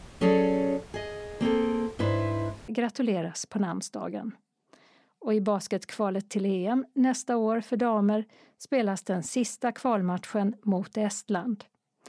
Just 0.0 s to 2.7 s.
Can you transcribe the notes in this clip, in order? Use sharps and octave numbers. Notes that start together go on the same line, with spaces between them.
F#3 C#4 G#4 A4 C#5 D5
G#4 D#5
A#3 C4 G#4 A4
G#2 D4 E4 B4 C5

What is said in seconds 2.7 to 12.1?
gratuleras på namnsdagen. Och i basketkvalet till EM nästa år för damer spelas den sista kvalmatchen mot Estland.